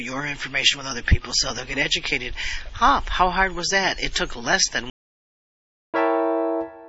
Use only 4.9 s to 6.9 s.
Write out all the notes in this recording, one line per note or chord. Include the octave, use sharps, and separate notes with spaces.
E4 A#4 C#5 E5 G5 A5